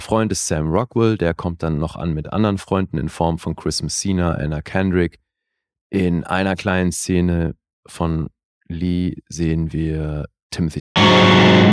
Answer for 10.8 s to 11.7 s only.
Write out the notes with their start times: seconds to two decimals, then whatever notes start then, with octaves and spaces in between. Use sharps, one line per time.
10.97 G#2 F#3